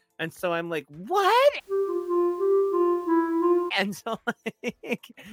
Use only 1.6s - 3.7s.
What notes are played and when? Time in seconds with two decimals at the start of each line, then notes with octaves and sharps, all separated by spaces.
1.69 G4
1.87 F4
2.04 F4
2.38 G4
2.72 F4
3.06 E4
3.40 F4